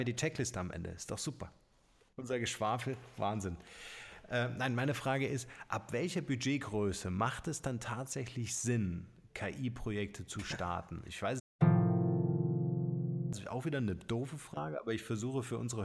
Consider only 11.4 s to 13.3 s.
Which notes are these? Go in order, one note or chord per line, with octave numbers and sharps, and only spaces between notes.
A2 C3 D#3 F3